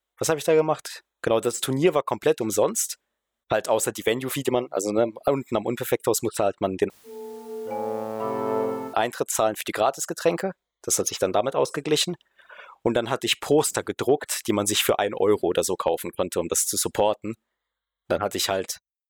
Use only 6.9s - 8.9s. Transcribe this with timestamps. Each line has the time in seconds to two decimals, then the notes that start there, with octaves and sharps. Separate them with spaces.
7.06 A#3 A4
7.67 A2 C5 G#5
8.19 A#1 C3 E3 F3 A4 F5 B5 D6